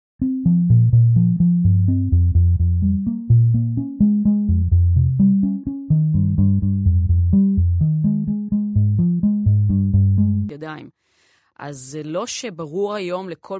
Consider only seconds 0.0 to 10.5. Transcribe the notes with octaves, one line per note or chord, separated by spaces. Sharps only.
C4
F3
A#2
A#2
F3
F3
G2
C4
F2
F2
F2
G3
A#3
A#2
A#3
C#4
G#3
G#3
F2
F2
C3
G3
C#4
C#4
D#3
G2
G2
G2
F2
F2
G3
F2
D#3
G#3
G#3
G#3
G#2
F3
G#3
G#2
G2
G2
G#3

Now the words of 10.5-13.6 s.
ידיים. אז זה לא שברור היום לכל